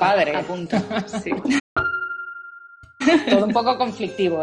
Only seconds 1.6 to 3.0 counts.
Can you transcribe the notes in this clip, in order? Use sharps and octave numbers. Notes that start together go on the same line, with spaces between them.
F6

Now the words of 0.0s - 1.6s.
padre. A punto, sí.